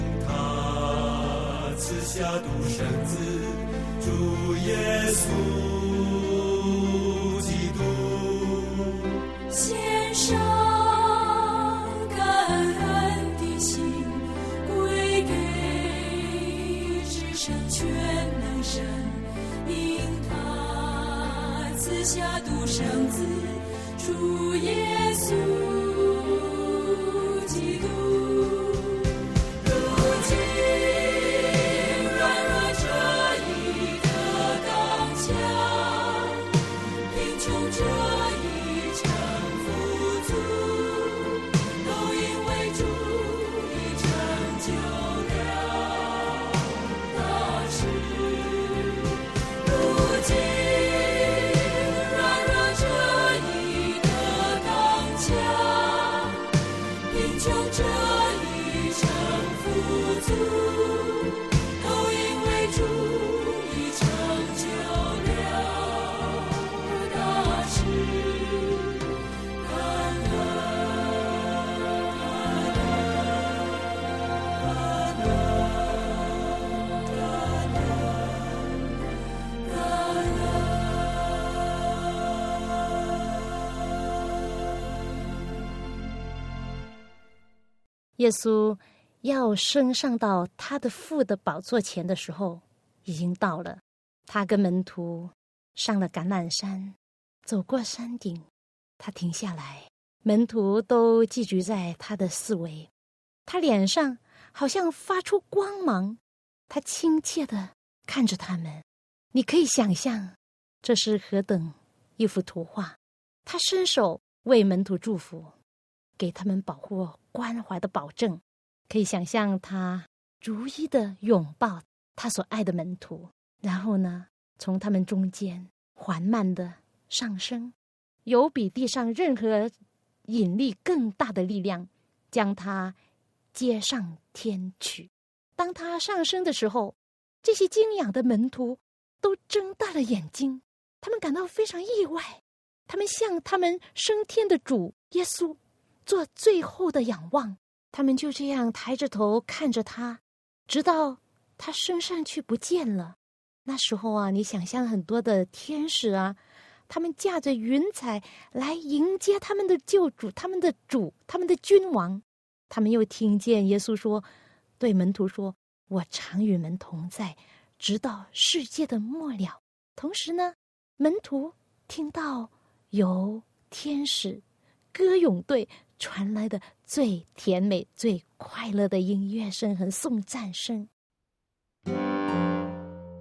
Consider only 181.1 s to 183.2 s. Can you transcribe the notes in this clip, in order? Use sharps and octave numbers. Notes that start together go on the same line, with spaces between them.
G2 G3 B3 C4
F2 A#5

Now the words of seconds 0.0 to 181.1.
他赐下独生子，主耶稣基督，献上。下独生子，主耶稣基督。耶稣要升上到他的父的宝座前的时候，已经到了。他跟门徒上了橄榄山，走过山顶，他停下来，门徒都聚集在他的四围。他脸上好像发出光芒，他亲切的看着他们。你可以想象，这是何等一幅图画。他伸手为门徒祝福，给他们保护、关怀的保证。可以想象他逐一的拥抱他所爱的门徒，然后呢，从他们中间缓慢的上升，有比地上任何引力更大的力量将他接上天去。当他上升的时候，这些敬仰的门徒都睁大了眼睛，他们感到非常意外，他们向他们升天的主耶稣做最后的仰望。他们就这样抬着头看着他，直到他升上去不见了。那时候啊，你想象很多的天使啊，他们驾着云彩来迎接他们的救主、他们的主、他们的君王。他们又听见耶稣说：“对门徒说，我常与门同在，直到世界的末了。”同时呢，门徒听到有天使歌咏队传来的最甜美、最快乐的音乐声和颂赞声。